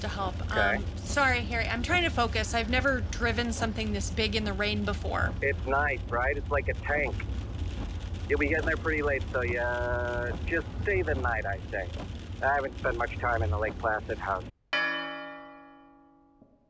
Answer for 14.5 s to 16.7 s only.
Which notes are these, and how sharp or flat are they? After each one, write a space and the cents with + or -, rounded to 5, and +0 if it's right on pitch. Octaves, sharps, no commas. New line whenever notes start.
E3 +0 C#4 +20 D5 +40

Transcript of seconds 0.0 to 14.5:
to help. Okay. Um, sorry, Harry. I'm trying to focus. I've never driven something this big in the rain before. It's nice, right? It's like a tank. You'll be getting there pretty late, so yeah, just stay the night, I say. I haven't spent much time in the Lake Placid house